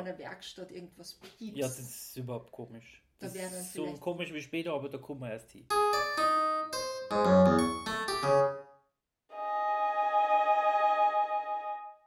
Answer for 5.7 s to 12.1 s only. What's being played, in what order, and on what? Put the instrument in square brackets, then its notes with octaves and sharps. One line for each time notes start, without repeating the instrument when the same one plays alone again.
[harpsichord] G#4
D5
D#4
C5
G#2
F#2
E2
C#6
A3
G4
C#3
[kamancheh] D#5 G#5